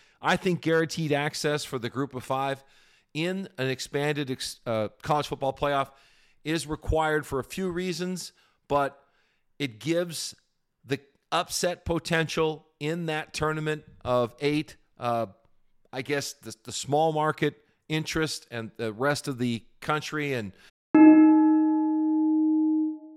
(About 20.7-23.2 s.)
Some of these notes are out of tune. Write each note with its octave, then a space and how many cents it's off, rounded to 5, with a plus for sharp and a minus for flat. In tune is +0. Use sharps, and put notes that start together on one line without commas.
D#4 +5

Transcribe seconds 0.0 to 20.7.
I think guaranteed access for the group of five in an expanded uh, college football playoff is required for a few reasons, but it gives the upset potential in that tournament of eight. Uh, I guess the, the small market interest and the rest of the country and